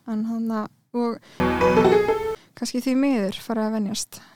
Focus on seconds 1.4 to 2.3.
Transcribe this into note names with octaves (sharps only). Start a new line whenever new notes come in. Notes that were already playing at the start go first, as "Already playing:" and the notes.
Already playing: E2 B2 F#3
B4
A4
F#4
G#4
A4